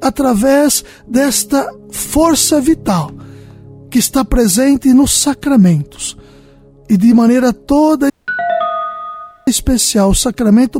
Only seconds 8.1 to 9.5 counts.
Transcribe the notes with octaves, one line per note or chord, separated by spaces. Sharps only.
F#6
F5
E5
D#6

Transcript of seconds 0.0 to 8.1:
através desta força vital que está presente nos sacramentos, e de maneira toda